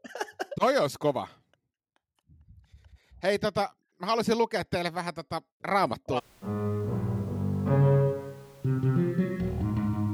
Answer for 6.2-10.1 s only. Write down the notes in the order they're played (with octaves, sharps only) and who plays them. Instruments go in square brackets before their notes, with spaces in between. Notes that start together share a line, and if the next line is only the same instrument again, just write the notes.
[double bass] G#2
A#1 G2
G1
C#3
[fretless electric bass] C3
C3
F3
F#3
D#1
G#2
G#2
G#2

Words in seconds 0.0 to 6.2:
Toi olisi kova. Hei, tota, mä haluaisin lukea teille vähän tota raamattua.